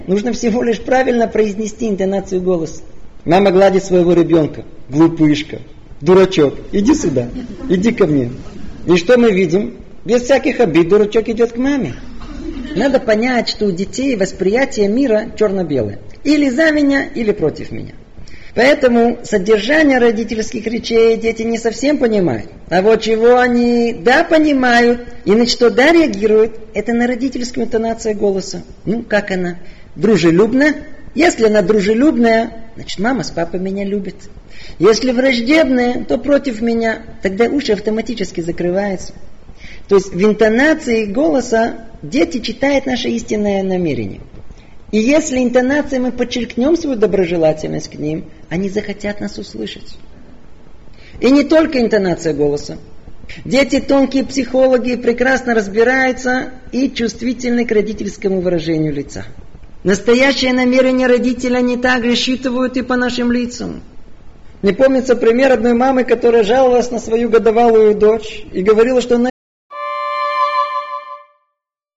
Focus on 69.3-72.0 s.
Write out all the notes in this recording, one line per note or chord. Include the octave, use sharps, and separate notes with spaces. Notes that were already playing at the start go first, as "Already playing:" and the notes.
D5 C6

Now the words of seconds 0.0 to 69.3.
Нужно всего лишь правильно произнести интонацию голоса. Мама гладит своего ребенка. Глупышка, дурачок, иди сюда, иди ко мне. И что мы видим? Без всяких обид дурачок идет к маме. Надо понять, что у детей восприятие мира черно-белое. Или за меня, или против меня. Поэтому содержание родительских речей дети не совсем понимают. А вот чего они да понимают и на что да реагируют, это на родительскую интонацию голоса. Ну, как она? Дружелюбно? Если она дружелюбная, значит мама с папой меня любят. Если враждебная, то против меня. Тогда уши автоматически закрываются. То есть в интонации голоса дети читают наше истинное намерение. И если интонацией мы подчеркнем свою доброжелательность к ним, они захотят нас услышать. И не только интонация голоса. Дети тонкие психологи прекрасно разбираются и чувствительны к родительскому выражению лица. Настоящее намерение родителя не так рассчитывают и по нашим лицам. Мне помнится пример одной мамы, которая жаловалась на свою годовалую дочь и говорила, что она